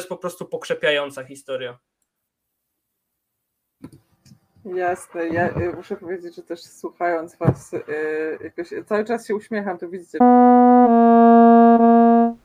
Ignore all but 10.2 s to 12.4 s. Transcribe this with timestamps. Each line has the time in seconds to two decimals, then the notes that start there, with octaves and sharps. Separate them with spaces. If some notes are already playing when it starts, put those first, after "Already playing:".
Already playing: B3
10.87 A#3
11.79 A#3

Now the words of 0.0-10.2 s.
jest po prostu pokrzepiająca historia. Jasne, ja y, muszę powiedzieć, że też słuchając Was, y, jakoś cały czas się uśmiecham, to widzicie,